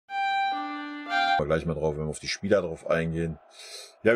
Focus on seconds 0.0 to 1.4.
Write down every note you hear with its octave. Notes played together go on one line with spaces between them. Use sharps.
G5
D4
F5 G5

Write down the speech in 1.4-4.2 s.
wir gleich mal drauf, wenn wir auf die Spieler drauf eingehen. Ja,